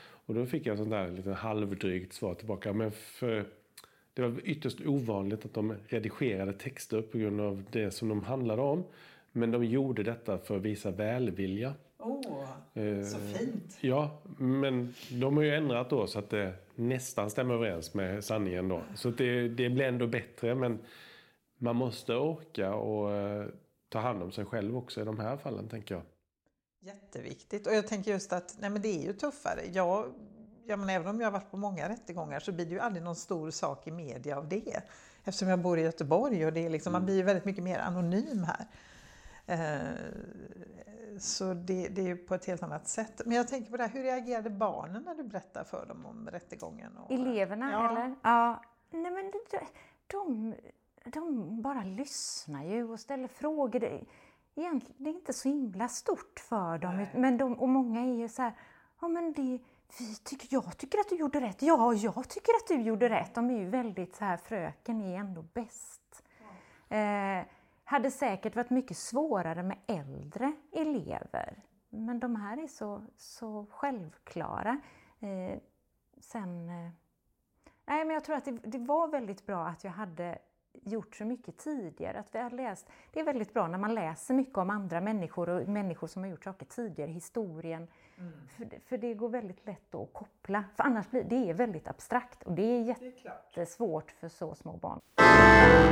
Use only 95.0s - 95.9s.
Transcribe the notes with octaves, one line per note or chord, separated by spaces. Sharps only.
B1 F3 D4 G#4 A4 C5 E5
C2 A2
A1 D#3 B4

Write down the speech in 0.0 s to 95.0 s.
Och då fick jag sånt där lite halvdrygt svar tillbaka. Men för det var ytterst ovanligt att de redigerade texter på grund av det som de handlade om. Men de gjorde detta för att visa välvilja. Åh, oh, eh, så fint! Ja, men de har ju ändrat då så att det nästan stämmer överens med sanningen då. Så det, det blir ändå bättre men man måste orka och eh, ta hand om sig själv också i de här fallen tänker jag. Jätteviktigt och jag tänker just att nej men det är ju tuffare. Jag ja, men även om jag har varit på många rättegångar så blir det ju aldrig någon stor sak i media av det. Eftersom jag bor i Göteborg och det är liksom, mm. man blir väldigt mycket mer anonym här. Eh, så det, det är på ett helt annat sätt. Men jag tänker på det här, hur reagerade barnen när du berättade för dem om rättegången? Och, Eleverna ja. eller? Ja, nej men de, de, de bara lyssnar ju och ställer frågor. Det, egentligen, det är inte så himla stort för dem. Men de, och många är ju så här, ja men det vi tycker, jag tycker att du gjorde rätt. Ja, jag tycker att du gjorde rätt. De är ju väldigt så här, fröken är ändå bäst. Eh, hade säkert varit mycket svårare med äldre elever. Men de här är så, så självklara. Eh, sen... Eh, nej, men jag tror att det, det var väldigt bra att jag hade gjort så mycket tidigare. Att vi har läst, det är väldigt bra när man läser mycket om andra människor och människor som har gjort saker tidigare i historien. Mm. För, för, det går väldigt lätt att koppla. För annars blir det är väldigt abstrakt och det är jättesvårt för så små barn